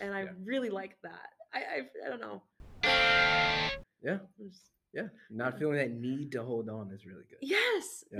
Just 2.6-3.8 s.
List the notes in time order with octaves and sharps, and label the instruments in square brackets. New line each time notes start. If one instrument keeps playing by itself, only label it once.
[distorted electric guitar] D#2 D4 [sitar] A3 C4 [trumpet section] F5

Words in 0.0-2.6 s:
and I yeah. really like that. I I, I don't know.